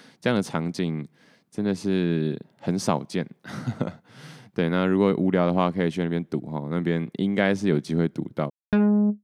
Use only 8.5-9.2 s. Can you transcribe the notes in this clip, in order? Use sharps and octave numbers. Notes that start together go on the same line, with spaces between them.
G#3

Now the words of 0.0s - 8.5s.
这样的场景真的是很少见。对，那如果无聊的话，可以去那边赌哈，那边应该是有机会赌到。